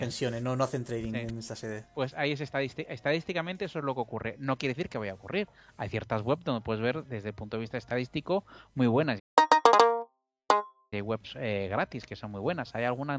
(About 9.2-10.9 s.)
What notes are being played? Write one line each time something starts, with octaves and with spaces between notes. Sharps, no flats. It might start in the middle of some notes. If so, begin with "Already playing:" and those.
D#4
D#4
A#3
G#3
A#3
G#3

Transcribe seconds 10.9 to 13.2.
y hay webs eh, gratis que son muy buenas. Hay alguna,